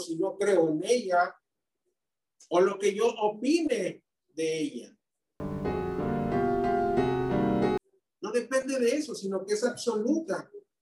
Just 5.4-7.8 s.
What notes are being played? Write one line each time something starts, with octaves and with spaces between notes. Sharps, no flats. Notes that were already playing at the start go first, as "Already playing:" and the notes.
Already playing: F#2 D3 G3
F2 F#4 G#4
D3 G3 A#3
B2 F4 G4
G#3 F4 G4
C3 F#4 G#4
D#3 G3 A#3
F#4 G#4